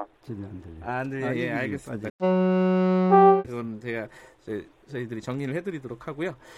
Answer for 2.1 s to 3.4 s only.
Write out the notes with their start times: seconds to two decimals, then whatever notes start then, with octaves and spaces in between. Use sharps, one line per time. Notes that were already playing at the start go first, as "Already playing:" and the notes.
2.22 F#3
3.11 G4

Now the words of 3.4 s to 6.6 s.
그럼 제가 저희, 들이 정리를 해드리도록 하고요.